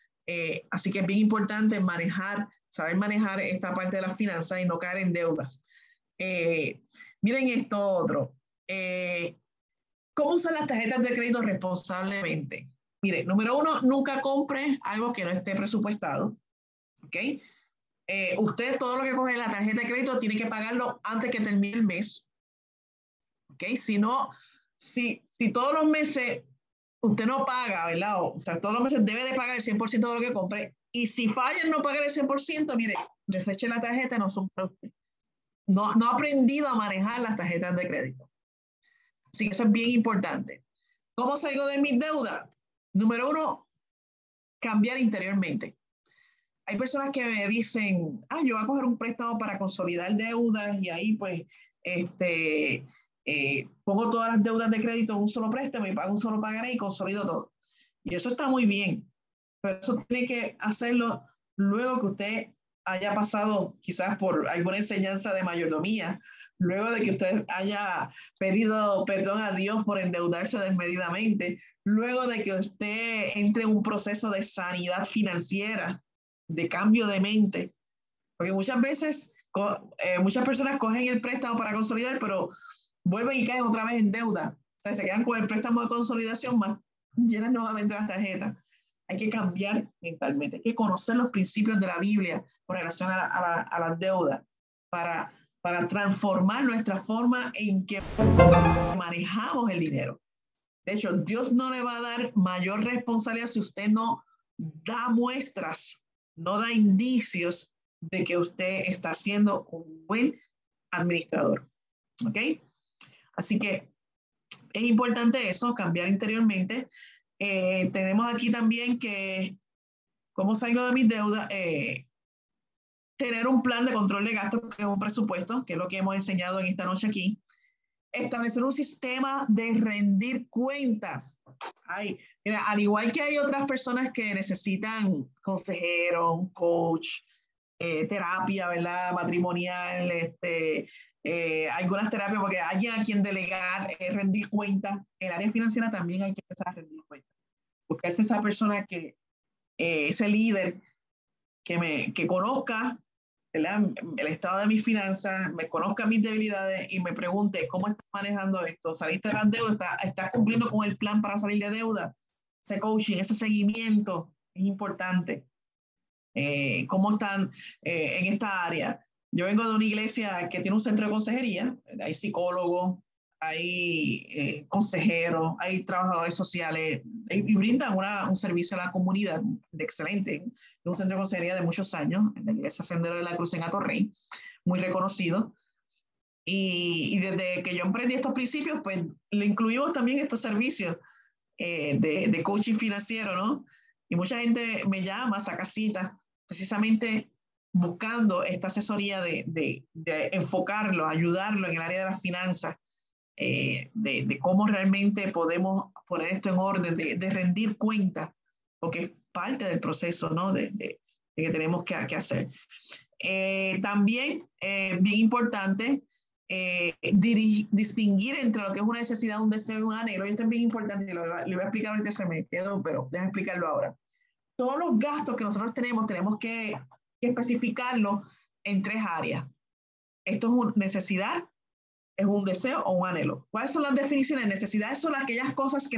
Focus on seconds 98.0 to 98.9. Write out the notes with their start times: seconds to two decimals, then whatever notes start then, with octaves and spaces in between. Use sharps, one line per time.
98.19 F#2 C#3 A3
98.37 B1 E2 E3 C5 F5
98.52 A5 D6 D#6
98.65 G#5